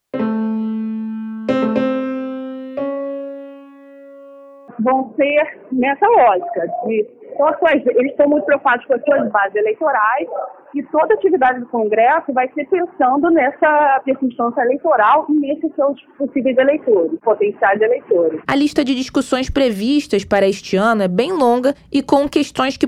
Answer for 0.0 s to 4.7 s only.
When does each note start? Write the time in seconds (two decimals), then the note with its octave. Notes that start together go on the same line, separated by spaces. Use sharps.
0.14 C4
0.19 A3
1.49 C4
1.62 A3
1.76 C4
2.77 C#4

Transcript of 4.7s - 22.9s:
vão ser nessa lógica de então, eles estão muito preocupados com as suas bases eleitorais e toda atividade do Congresso vai ser pensando nessa circunstância eleitoral e nesses seus possíveis eleitores, potenciais eleitores. A lista de discussões previstas para este ano é bem longa e com questões que